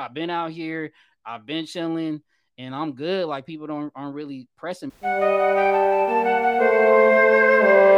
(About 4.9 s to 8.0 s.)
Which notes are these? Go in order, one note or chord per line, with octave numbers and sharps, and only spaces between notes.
G3 F#5
D#5
F#5
G5
A5
A5
A#3 A5
F#5
F#5
A3 C5
A3
G3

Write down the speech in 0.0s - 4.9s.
I've been out here, I've been chilling, and I'm good. Like people don't aren't really pressing